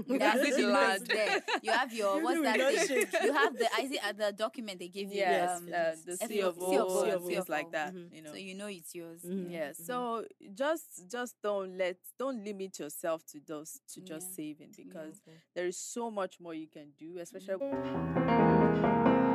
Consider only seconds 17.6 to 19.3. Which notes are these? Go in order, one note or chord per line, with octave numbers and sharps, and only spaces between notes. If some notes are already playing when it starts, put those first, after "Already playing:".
Already playing: C#4
C3
E2
E2 C4
A#3
E3 G#3
G3
C3 G#3
C2 A#3
C2 C4